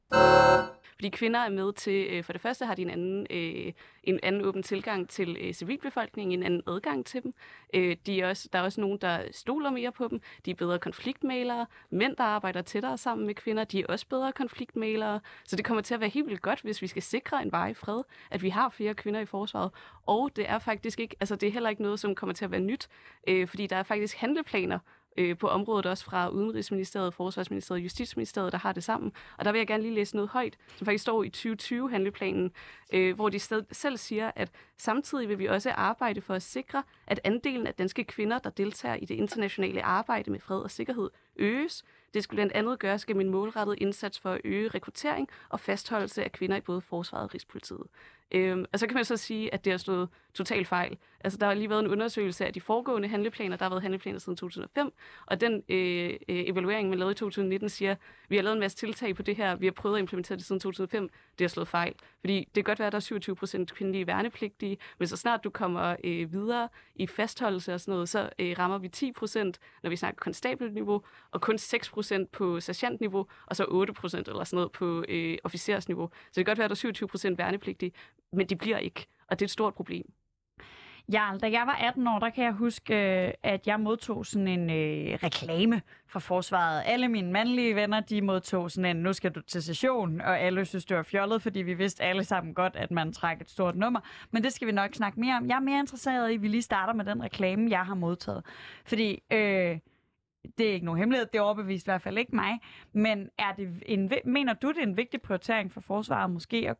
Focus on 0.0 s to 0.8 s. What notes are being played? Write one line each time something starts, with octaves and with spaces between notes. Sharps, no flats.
D2 A2 F#3 C5 E6 F#6